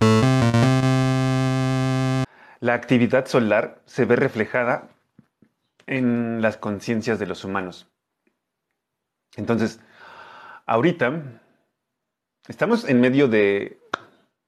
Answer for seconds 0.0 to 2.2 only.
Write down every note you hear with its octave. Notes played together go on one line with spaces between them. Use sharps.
A2 A3
C3
A#2
A#2
C3
C3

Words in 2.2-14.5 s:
la actividad solar se ve reflejada en las conciencias de los humanos. Entonces, ahorita estamos en medio de